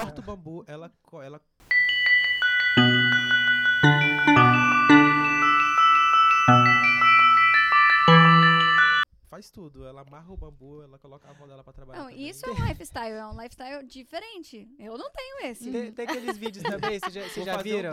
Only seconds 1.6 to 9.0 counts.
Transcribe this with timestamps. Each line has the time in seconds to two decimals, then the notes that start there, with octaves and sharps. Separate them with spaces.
1.71 B6
1.89 F#7
2.06 B6
2.24 B6
2.42 F#6
2.60 B6
2.77 B2 B3 F#7
2.95 F#7
3.12 F#6
3.31 F#6
3.48 F#6
3.65 F#6
3.83 D3 D4 F#6
4.01 D7
4.19 F#6
4.27 D4
4.36 B2 B3 D6
4.54 E7
4.72 D6
4.89 D3 D4 B6
5.07 B6
5.25 E7
5.42 E6
5.60 E7
5.78 E6
5.95 E7
6.13 E6
6.31 E7
6.48 B2 B3 E6
6.66 B6
6.84 D7
7.01 E6
7.19 E6
7.37 B6
7.54 A6
7.72 D6
7.90 A6
8.08 E3 F#7
8.25 D6
8.43 A6
8.61 F#7
8.78 F#6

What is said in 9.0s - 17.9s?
faz tudo. Ela amarra o bambu, ela coloca a mão dela pra trabalhar. Não, também. isso é um lifestyle, é um lifestyle diferente. Eu não tenho esse. Tem, tem aqueles vídeos também, vocês já, Vou já viram?